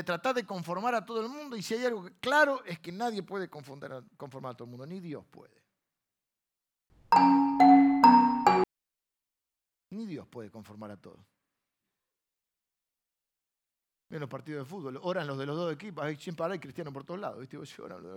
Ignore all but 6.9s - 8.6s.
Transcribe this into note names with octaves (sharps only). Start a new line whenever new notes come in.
A#5
C#4 G#5
C#4 F#5
B3 A#5
F#4 G#5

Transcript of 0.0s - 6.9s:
tratar de conformar a todo el mundo. Y si hay algo claro es que nadie puede conformar a todo el mundo, ni Dios puede.